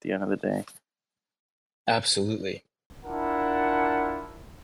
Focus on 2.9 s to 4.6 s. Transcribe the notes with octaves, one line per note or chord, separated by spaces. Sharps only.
D4 E4 F4 A#4 F#5 A5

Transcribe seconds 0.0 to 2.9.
the end of the day. Absolutely.